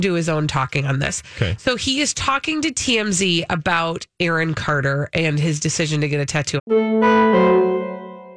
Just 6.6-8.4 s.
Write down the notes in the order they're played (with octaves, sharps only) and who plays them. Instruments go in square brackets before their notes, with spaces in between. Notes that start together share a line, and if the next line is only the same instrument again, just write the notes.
[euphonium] A3 [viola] A4
[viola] B4
[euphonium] F#3 [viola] C5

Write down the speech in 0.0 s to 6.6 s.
do his own talking on this. Okay. So he is talking to TMZ about Aaron Carter and his decision to get a tattoo